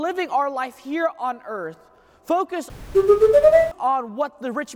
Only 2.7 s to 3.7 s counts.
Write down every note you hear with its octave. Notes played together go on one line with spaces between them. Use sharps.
G4
G#4
A4
D5
D#5
E5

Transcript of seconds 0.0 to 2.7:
living our life here on earth, focus